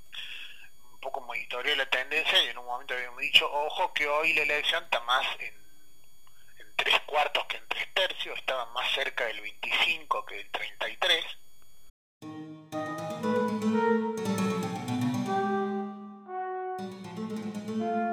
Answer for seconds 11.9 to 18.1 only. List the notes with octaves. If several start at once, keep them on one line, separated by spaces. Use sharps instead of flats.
D#3
D#3 D#5
E3
E3
A#3
A3 B4
G#3
G#3
A3
A#4
F#3
G3 A4
F#3
F3
C3
B2
B2
C#3
G3
G#3 G4
F#4
G3
F#3
F3
A3
G#3
F3
F#3
G#3
A3
F4